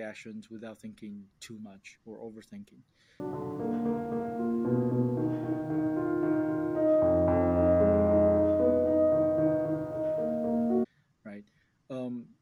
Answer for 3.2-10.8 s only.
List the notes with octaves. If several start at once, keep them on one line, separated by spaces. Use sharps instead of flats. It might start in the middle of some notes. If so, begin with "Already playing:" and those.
Already playing: D3 F#3 D4
D3
A#3
A#3
A#3
F4
B2
B2
D#3
D#3
D#3
F4
D#3
F4
D#4
F2
F2
D#4
G#3
D#4
D#4
B3
D#4
D#3
D#3
D#3
D#4
A#3
A#3
F#4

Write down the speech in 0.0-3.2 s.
actions without thinking too much or overthinking,